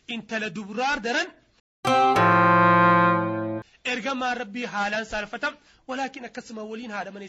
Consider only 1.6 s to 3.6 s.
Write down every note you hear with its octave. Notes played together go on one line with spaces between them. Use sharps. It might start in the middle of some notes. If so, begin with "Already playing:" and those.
C4 G4
A2 F3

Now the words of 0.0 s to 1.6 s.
intala dubraar daran